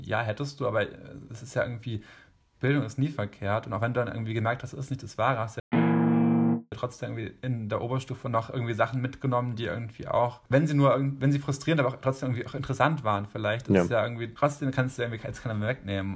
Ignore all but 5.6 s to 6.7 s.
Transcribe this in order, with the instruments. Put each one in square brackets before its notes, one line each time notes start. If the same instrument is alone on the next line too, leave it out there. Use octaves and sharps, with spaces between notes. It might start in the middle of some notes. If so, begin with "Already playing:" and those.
[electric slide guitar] A#2 E3 A#3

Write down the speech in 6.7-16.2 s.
ja trotzdem irgendwie in der Oberstufe noch irgendwie Sachen mitgenommen, die irgendwie auch, wenn sie nur, wenn sie frustrierend, aber auch trotzdem irgendwie auch interessant waren vielleicht. Das ja. ist ja irgendwie, trotzdem kannst du irgendwie jetzt keiner mehr wegnehmen.